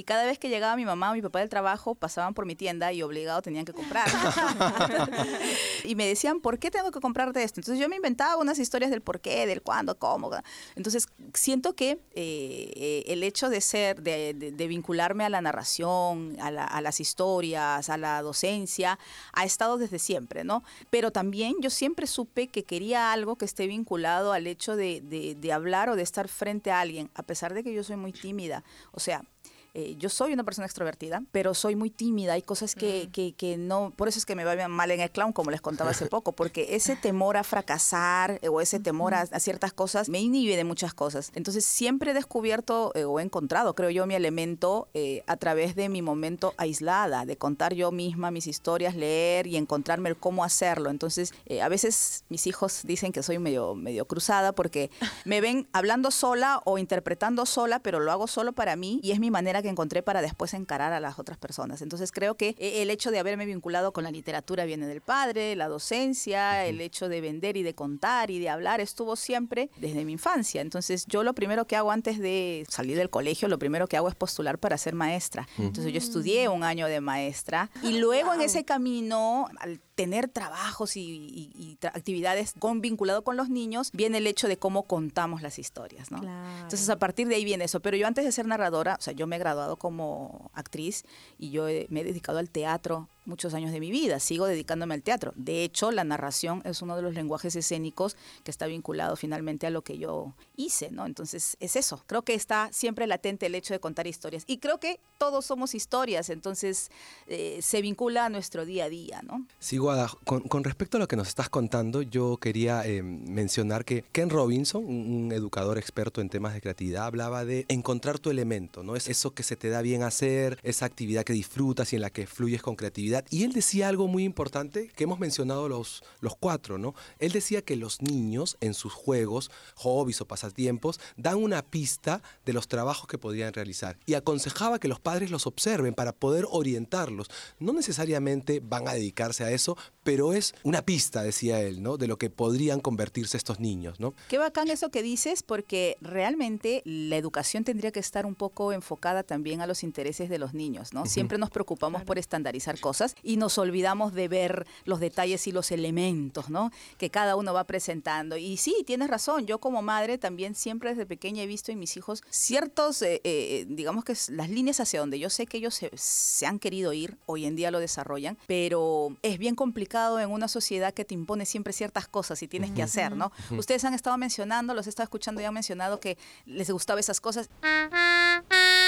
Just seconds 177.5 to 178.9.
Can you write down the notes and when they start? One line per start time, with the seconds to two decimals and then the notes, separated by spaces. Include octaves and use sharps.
177.64 D#4
177.94 F4
178.52 F#4